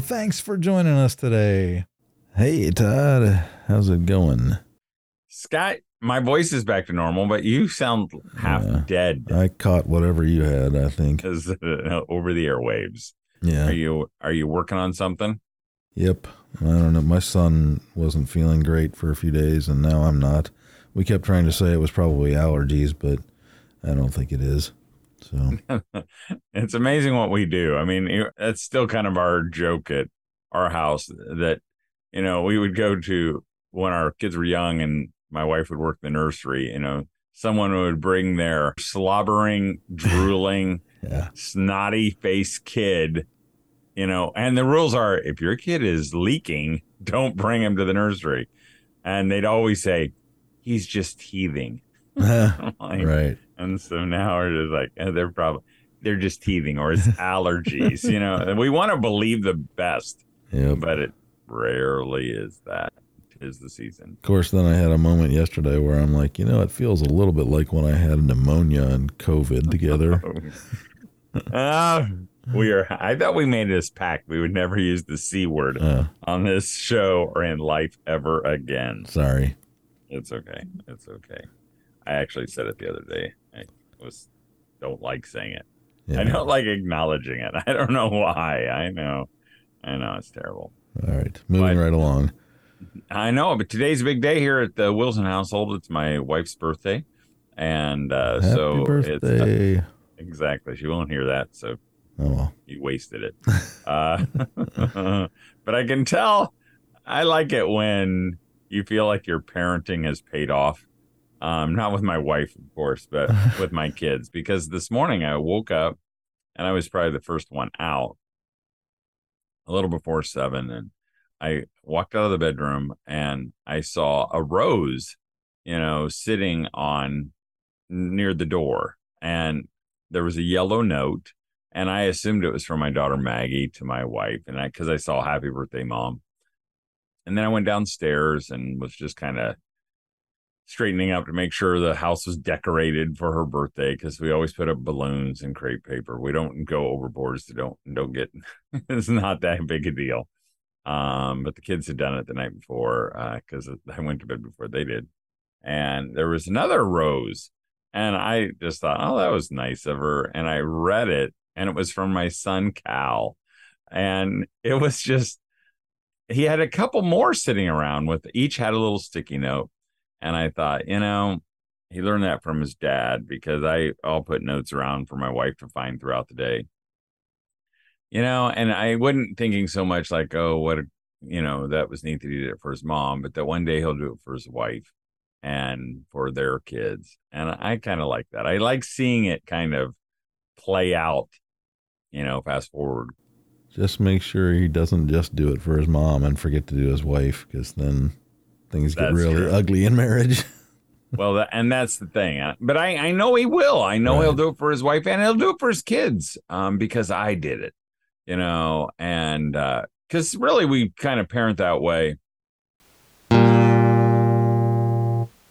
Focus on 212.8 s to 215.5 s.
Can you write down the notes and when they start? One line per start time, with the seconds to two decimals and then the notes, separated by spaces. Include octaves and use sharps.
213.31 A#2 G3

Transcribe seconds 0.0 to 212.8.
Thanks for joining us today. Hey, Todd. How's it going? Scott, my voice is back to normal, but you sound half Yeah. dead I caught whatever you had, I think. over the airwaves. Yeah. Are you are you working on something? Yep. I don't know. My son wasn't feeling great for a few days, and now I'm not. We kept trying to say it was probably allergies, but I don't think it is. So, it's amazing what we do. I mean, that's still kind of our joke at our house that, you know, we would go to when our kids were young and my wife would work the nursery, you know, someone would bring their slobbering, drooling, yeah. snotty faced kid, you know, and the rules are if your kid is leaking, don't bring him to the nursery. And they'd always say, he's just teething. Like, right. and so now we're just like, eh, they're probably they're just teething or it's allergies, you know. And we want to believe the best, Yep. but it rarely is that. Is the season. Of course, then I had a moment yesterday where I'm like, you know, it feels a little bit like when I had pneumonia and COVID together. Ah, we are. I thought we made this pact we would never use the c word Uh, on this show or in life ever again. sorry. It's okay. It's okay. I actually said it the other day. I was don't like saying it. I don't like acknowledging it. I don't know why. I know. I know it's terrible. All right. Moving But- right along. I know, but today's a big day here at the Wilson household. It's my wife's birthday, and uh, so it's birthday. exactly. She won't hear that, so oh, well. you wasted it. uh, but I can tell. I like it when you feel like your parenting has paid off. Um, not with my wife, of course, but with my kids. Because this morning I woke up and I was probably the first one out, a little before seven, and I walked out of the bedroom and I saw a rose, you know, sitting on near the door, and there was a yellow note, and I assumed it was from my daughter Maggie to my wife, and I because I saw "Happy Birthday, Mom," and then I went downstairs and was just kind of straightening up to make sure the house was decorated for her birthday because we always put up balloons and crepe paper. We don't go overboard, so don't don't get. it's not that big a deal. Um, but the kids had done it the night before because I went to bed before they did, and there was another rose, and I just thought, oh, that was nice of her, and I read it, and it was from my son Cal, and it was just he had a couple more sitting around with each had a little sticky note and I thought, you know, he learned that from his dad because I I'll put notes around for my wife to find throughout the day. You know, and I wasn't thinking so much like, oh, what a you know, that was neat that he did it for his mom, but that one day he'll do it for his wife and for their kids. And I kind of like that. I like seeing it kind of play out, you know, fast forward. Just make sure he doesn't just do it for his mom and forget to do his wife, because then things get really true. ugly in marriage. Well, that, and that's the thing. Uh, But I, I know he will. I know he'll do it for his wife and he'll do it for his kids um, because I did it, you know, and because really we kind of parent that way,